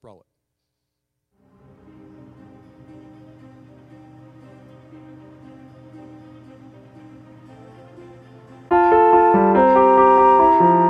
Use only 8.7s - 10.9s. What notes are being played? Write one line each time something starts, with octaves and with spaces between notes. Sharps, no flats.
F4 A5
A4
F4
G3
C4 A#5
G4
G4
G4
E4
F3